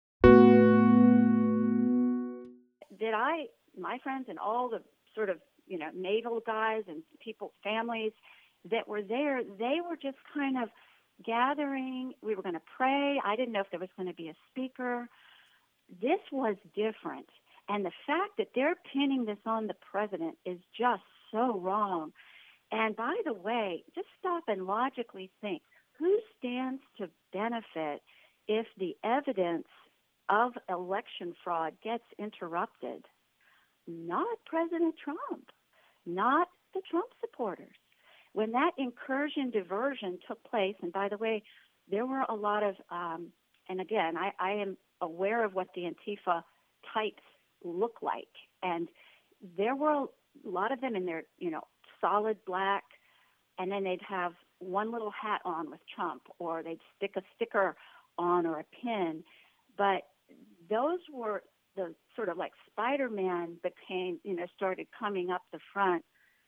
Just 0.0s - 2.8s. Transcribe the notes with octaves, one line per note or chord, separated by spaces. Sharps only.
A2 B3 F#4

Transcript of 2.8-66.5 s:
that I, my friends, and all the sort of you know naval guys and people, families that were there, they were just kind of gathering. We were going to pray. I didn't know if there was going to be a speaker. This was different. And the fact that they're pinning this on the president is just so wrong. And by the way, just stop and logically think who stands to benefit if the evidence of election fraud gets interrupted? Not President Trump, not the Trump supporters. When that incursion diversion took place, and by the way, there were a lot of, um, and again, I, I am aware of what the Antifa types look like, and there were a lot of them in their, you know, solid black, and then they'd have one little hat on with Trump, or they'd stick a sticker on or a pin. But those were the sort of like Spider-Man became, you know, started coming up the front